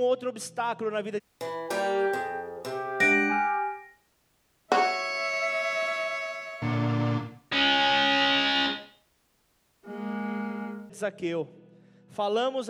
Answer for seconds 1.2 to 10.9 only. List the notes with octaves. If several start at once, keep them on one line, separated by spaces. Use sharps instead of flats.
E3
G3 A#3 G4 G5 G6
F2 G#4
C3 G4
G#3 D4 F#5 A#6 D7
G#5 F6
F#4 C#5 E5
A#2 D3
G#3 C#4
G#3 A#3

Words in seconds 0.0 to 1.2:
outro obstáculo na vida